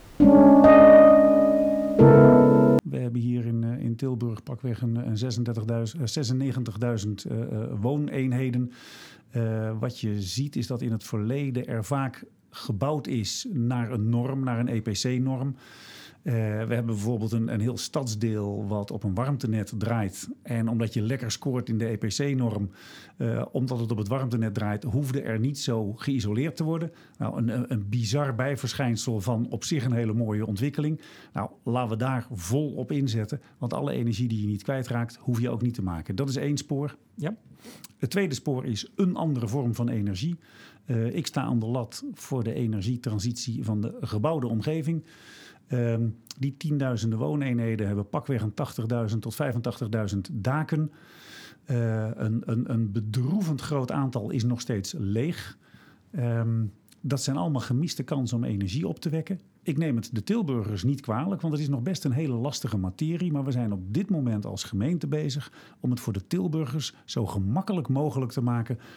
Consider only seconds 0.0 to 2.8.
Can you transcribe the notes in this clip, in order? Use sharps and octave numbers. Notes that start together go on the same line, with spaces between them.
G#3 C#4 D4
D5 D#5
C#3 G#3 B3 E4 A4 A#4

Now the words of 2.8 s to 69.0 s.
We hebben hier in, in Tilburg pakweg een, een 96.000 wooneenheden. wat je ziet is dat in het verleden er vaak gebouwd is naar een norm, naar een EPC-norm. we hebben bijvoorbeeld een, een heel stadsdeel wat op een warmtenet draait. En omdat je lekker scoort in de EPC-norm, omdat het op het warmtenet draait, hoefde er niet zo geïsoleerd te worden. Nou, een, een bizar bijverschijnsel van op zich een hele mooie ontwikkeling. Nou, laten we daar vol op inzetten. Want alle energie die je niet kwijtraakt, hoef je ook niet te maken. Dat is één spoor. Ja. Het tweede spoor is een andere vorm van energie. Uh, ik sta aan de lat voor de energietransitie van de gebouwde omgeving. Uh, die tienduizenden wooneenheden hebben pakweg een 80.000 tot 85.000 daken. Uh, een, een, een bedroevend groot aantal is nog steeds leeg. Um, dat zijn allemaal gemiste kansen om energie op te wekken. Ik neem het de Tilburgers niet kwalijk, want het is nog best een hele lastige materie. Maar we zijn op dit moment als gemeente bezig om het voor de Tilburgers zo gemakkelijk mogelijk te maken